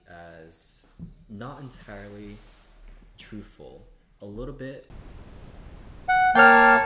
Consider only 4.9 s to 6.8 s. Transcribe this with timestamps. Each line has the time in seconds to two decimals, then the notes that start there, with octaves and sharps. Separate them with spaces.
6.09 F#5
6.35 A#3 C#5 F5 G5 A5 F6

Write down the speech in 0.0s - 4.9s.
as not entirely truthful. A little bit